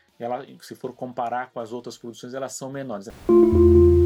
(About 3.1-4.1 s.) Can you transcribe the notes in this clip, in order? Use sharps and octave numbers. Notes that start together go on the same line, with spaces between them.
A3 F4
E4
E2 F4
C#3 F4